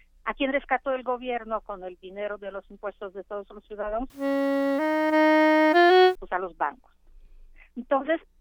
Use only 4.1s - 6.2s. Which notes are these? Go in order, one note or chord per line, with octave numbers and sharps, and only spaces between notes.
C#4
D#4
D#4
F4
F#4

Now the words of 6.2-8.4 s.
Pues a los bancos. Entonces,